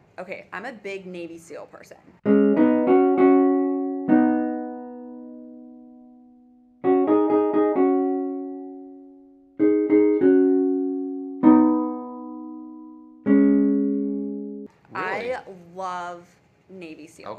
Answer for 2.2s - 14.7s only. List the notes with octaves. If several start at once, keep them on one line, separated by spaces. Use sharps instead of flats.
G#3 C#4
B3 D#4
C#4 F#4
C#4 F#4
B3 D#4
C#4 F#4
D#4 G#4
D#4 G#4
D#4 G#4
C#4 F#4
D#4 G#4
D#4 G#4
C#4 F#4
B3 D#4
G#3 C#4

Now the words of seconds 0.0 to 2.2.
Okay, I'm a big Navy SEAL person.